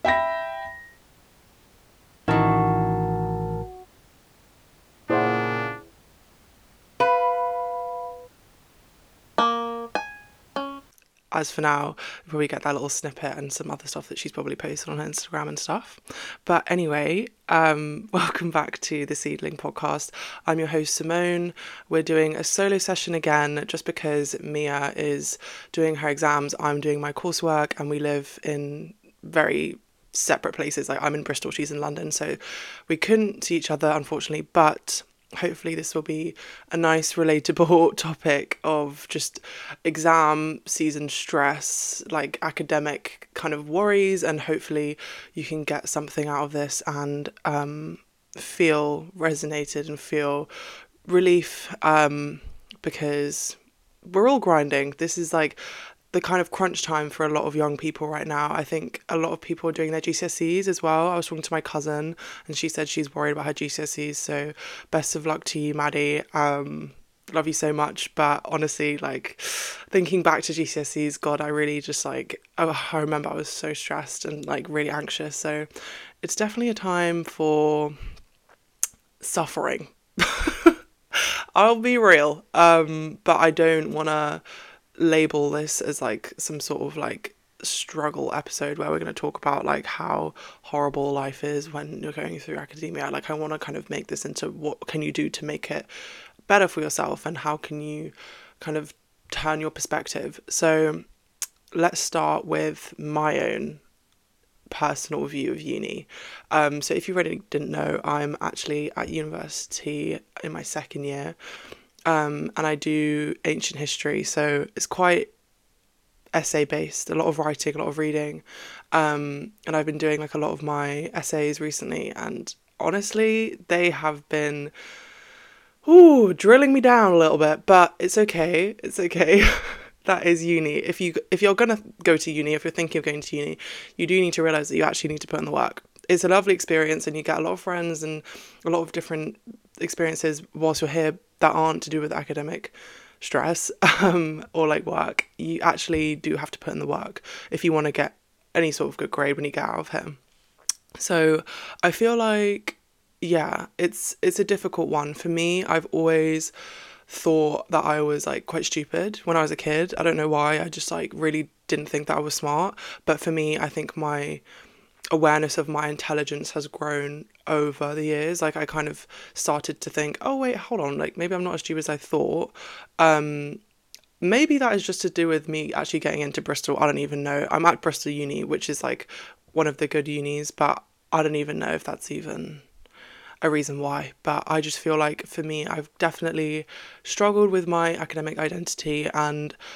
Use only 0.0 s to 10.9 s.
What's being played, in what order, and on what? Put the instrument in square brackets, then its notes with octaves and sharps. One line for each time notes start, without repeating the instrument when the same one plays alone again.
[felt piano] E5 G5 B5 A#6
[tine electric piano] A1 A#4 A5 [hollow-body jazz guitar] D#3 E4 [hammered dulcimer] F#4
[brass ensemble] A#2 C#3 [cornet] D4 [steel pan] E4 C5 D5 [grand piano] G#4 F#5
[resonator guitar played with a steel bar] B4 [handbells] F5 B5
[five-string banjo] A#3
G#5
C#4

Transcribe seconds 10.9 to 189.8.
as for now, you probably get that little snippet and some other stuff that she's probably posted on her Instagram and stuff. But anyway, um, welcome back to the Seedling podcast. I'm your host, Simone. We're doing a solo session again just because Mia is doing her exams, I'm doing my coursework, and we live in very separate places. Like I'm in Bristol, she's in London, so we couldn't see each other, unfortunately, but hopefully this will be a nice relatable topic of just exam season stress like academic kind of worries and hopefully you can get something out of this and um, feel resonated and feel relief um, because we're all grinding. This is like the kind of crunch time for a lot of young people right now. I think a lot of people are doing their GCSEs as well. I was talking to my cousin and she said she's worried about her GCSEs. So best of luck to you, Maddie. Um, love you so much. But honestly, like thinking back to GCSEs, God, I really just like, oh, I remember I was so stressed and like really anxious. So it's definitely a time for suffering. I'll be real. Um, but I don't want to label this as like some sort of like struggle episode where we're going to talk about like how horrible life is when you're going through academia. Like i want to kind of make this into what can you do to make it better for yourself and how can you kind of turn your perspective. So let's start with my own personal view of uni. Um, so if you really didn't know i'm actually at university in my second year um, and I do ancient history, so it's quite essay based, a lot of writing, a lot of reading. Um, and I've been doing like a lot of my essays recently, and honestly, they have been ooh, drilling me down a little bit, but it's okay. It's okay. that is uni. If you if you're gonna go to uni, if you're thinking of going to uni, you do need to realize that you actually need to put in the work. It's a lovely experience, and you get a lot of friends and a lot of different experiences whilst you're here that aren't to do with academic stress um, or like work, you actually do have to put in the work if you want to get any sort of good grade when you get out of here. So I feel like yeah, it's it's a difficult one for me. I've always thought that I was like quite stupid when I was a kid. I don't know why. I just like really didn't think that I was smart. But for me, I think my awareness of my intelligence has grown over the years. Like I kind of started to think, oh wait, hold on, like maybe I'm not as stupid as I thought. Um, maybe that is just to do with me actually getting into Bristol. I don't even know. I'm at Bristol Uni, which is like one of the good unis, but I don't even know if that's even a reason why. But I just feel like for me, I've definitely struggled with my academic identity, and